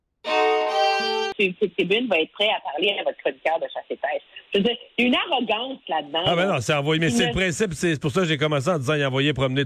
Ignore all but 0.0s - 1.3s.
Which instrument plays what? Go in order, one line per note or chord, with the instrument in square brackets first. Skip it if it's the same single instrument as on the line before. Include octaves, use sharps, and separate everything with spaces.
[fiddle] D#4 F#4 [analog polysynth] A4 D#5 C6
[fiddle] G4 G5
[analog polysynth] A3 A4